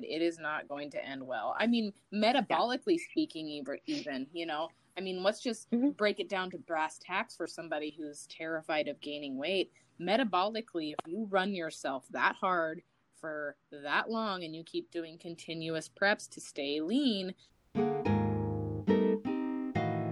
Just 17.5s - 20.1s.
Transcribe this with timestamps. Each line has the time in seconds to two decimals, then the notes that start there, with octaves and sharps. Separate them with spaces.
17.75 D3 A#3 G#4 F#5
18.05 D#2 G#2 F4 A#4 G#5
18.87 G3 A3 B3 D#4 A4 A#4
19.25 C4 D#4 G4
19.75 A2 D#3 E3 F#4 D#5 F5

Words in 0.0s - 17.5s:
it is not going to end well i mean metabolically yeah. speaking even you know i mean let's just mm-hmm. break it down to brass tacks for somebody who's terrified of gaining weight metabolically, if you run yourself that hard for that long and you keep doing continuous preps to stay lean,